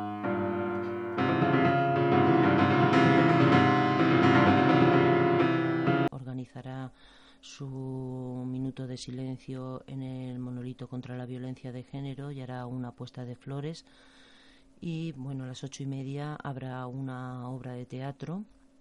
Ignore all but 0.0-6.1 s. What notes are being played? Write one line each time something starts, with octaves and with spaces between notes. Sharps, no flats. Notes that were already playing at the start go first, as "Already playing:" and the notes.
Already playing: G#2
G2 A#2
G#2 C3
C3 E3
C#3 F3
C3 E3
C#3 F3
A#2 C#3
G#2 C3
C3 E3
G2 A#2
G#2 C3
A#2 C#3
C#3 F3
C3 E3
C#3 F3
C3 E3
C3 E3
A#2 C#3
G#2 C3
C3 E3
A#2 C#3
G#2 C3
G2 A#2
G#2 C3
A#2 C#3
C3 E3
C#3 F3
C3 E3
C3 E3
C#3 F3